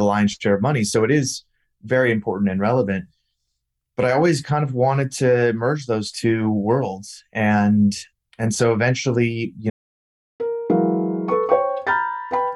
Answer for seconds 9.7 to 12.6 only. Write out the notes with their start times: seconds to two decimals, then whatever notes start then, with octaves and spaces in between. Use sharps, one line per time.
10.40 A#4
10.70 E3 F#3 G#3 A#4 F5
11.28 A4 B4 C#6
11.49 C5 C#5 G5 C#6
11.87 A#5 B5 F6 G6 A6
12.31 B4 G5 B5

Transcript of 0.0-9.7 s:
lion's share of money. So it is very important and relevant. But i always kind of wanted to merge those two worlds. And and so eventually you